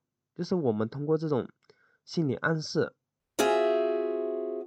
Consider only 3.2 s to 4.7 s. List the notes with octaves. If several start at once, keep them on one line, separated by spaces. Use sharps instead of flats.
C4 F4 F#4 G#4 E5